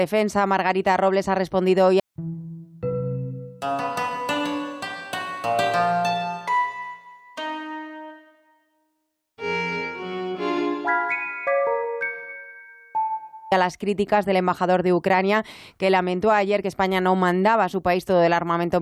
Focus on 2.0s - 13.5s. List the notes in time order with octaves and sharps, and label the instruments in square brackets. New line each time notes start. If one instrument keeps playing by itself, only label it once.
[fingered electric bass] E3
[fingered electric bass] C3 F#3 [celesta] B4
[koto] C#3
B3
B3
D4
C#5
G4
F#4
A#2
G4
F3
A5
[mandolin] B5
D#4
[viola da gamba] F2 G#4 A#4
F#3 F#4
D4 F4 G#4
[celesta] F5 G#5 B5 F6 G#6 B6
B6 C#7 D#7
C#5 F5 D6 G#6 B6
A#4 A#5
G6 C#7
A5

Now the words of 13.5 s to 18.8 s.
a las críticas del embajador de Ucrania, que lamentó ayer que España no mandaba a su país todo el armamento